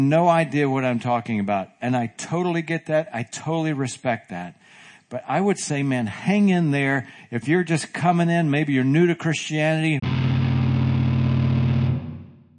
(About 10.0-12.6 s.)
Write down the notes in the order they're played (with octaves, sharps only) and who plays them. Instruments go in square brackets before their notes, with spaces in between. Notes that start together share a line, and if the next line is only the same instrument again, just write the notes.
[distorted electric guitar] F#2 C3